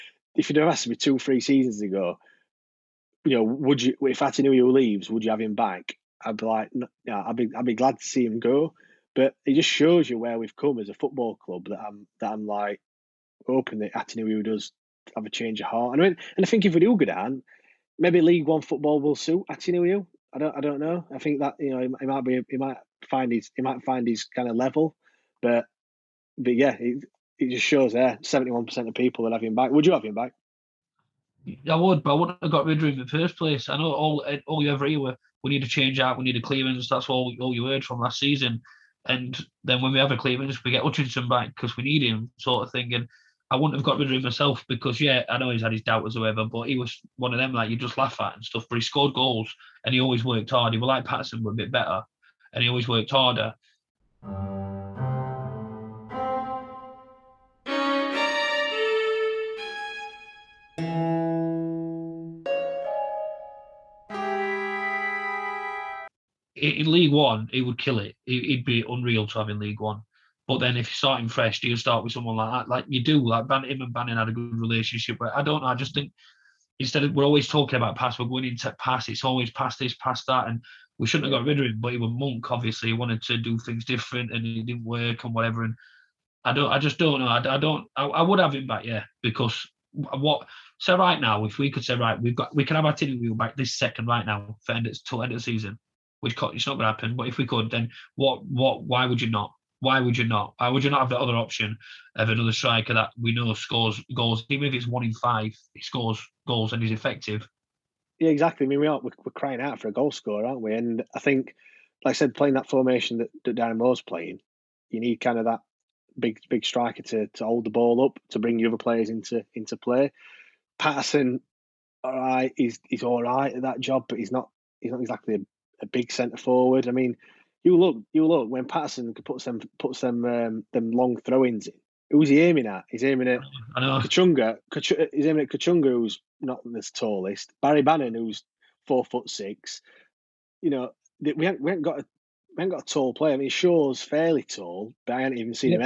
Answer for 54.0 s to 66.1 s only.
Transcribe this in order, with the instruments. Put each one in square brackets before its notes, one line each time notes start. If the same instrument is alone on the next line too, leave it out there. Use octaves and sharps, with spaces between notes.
[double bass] G2
C3
A2
C4
[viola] C#4 D#4
D5 A#5
A4
G#5
[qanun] E3
[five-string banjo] C#5 [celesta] F5
[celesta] D5 D#5 G#5
[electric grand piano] G#3 G4 [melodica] G#4 [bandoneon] E5 G5 [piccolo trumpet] B5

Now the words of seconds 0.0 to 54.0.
if you'd have asked me two, three seasons ago, you know, would you if Atinu leaves, would you have him back? I'd be like, I'd be I'd be glad to see him go. But it just shows you where we've come as a football club that I'm that I'm like hoping that Atinu does have a change of heart. And I mean, and I think if we do go down, maybe League One football will suit Atinu. I don't I don't know. I think that you know he, he might be he might find his he might find his kind of level, but but yeah, it, it just shows there seventy one percent of people that have him back. Would you have him back? I would, but I wouldn't have got rid of him in the first place. I know all eh, all you ever hear were we need to change out, we need a clearance. That's all all you heard from last season. And then when we have a clearance, we get Hutchinson back because we need him, sort of thing. And I wouldn't have got rid of him myself because yeah, I know he's had his doubters or whatever, but he was one of them like you just laugh at and stuff. But he scored goals and he always worked hard. He was like Paterson, but a bit better, and he always worked harder.